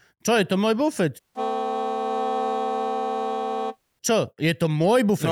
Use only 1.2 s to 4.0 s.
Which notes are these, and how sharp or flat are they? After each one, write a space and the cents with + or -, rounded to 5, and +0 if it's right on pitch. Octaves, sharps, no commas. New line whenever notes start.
A3 +20 C4 -30